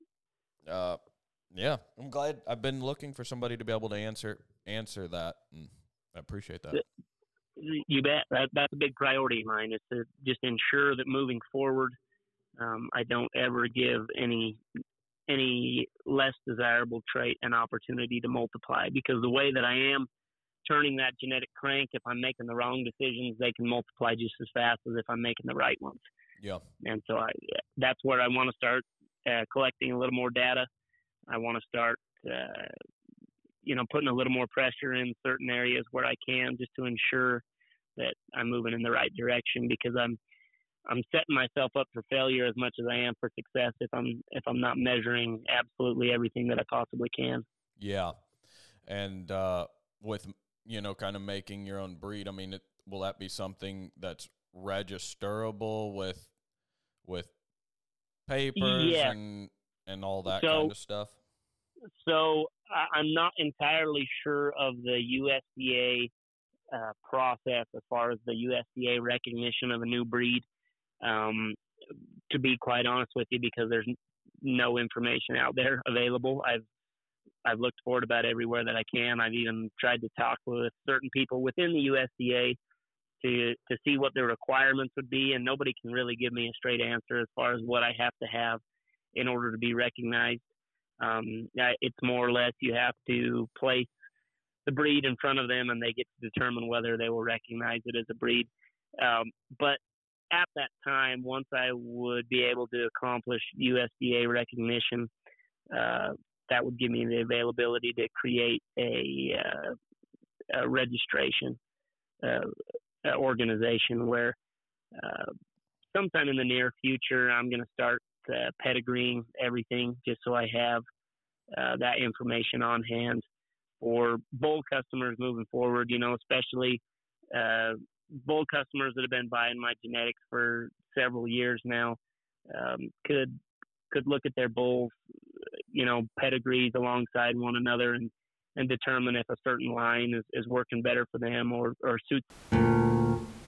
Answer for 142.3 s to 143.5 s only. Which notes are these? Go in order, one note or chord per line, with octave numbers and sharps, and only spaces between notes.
D2 A#2